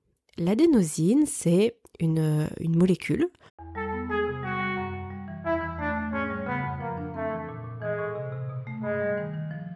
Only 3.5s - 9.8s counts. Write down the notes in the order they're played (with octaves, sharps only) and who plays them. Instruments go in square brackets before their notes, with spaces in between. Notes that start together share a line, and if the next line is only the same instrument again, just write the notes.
[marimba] E2
[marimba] G3 [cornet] A4
[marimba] B3
[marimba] G#3 [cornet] G#4
[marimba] C3
[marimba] G3 [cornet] F#4
[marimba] G3
F#2
F#2
G3
E3
[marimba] E2 [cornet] E4
[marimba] E3
[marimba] A3 [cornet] D4
[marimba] A3
[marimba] G#2 [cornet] C#4
[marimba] G3
[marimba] C#3 [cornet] B3
[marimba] F2
[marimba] F3 [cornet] A#3
[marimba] D4
[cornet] A3 [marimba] C4
[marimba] E3
A#2
A#2
[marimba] E3 [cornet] G#3
[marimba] A2
C3
C3
B2
A3
[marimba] G2 [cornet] G#3
[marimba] G3
D#3
D#3
F3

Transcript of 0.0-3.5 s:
L'adénosine, c'est une, molécule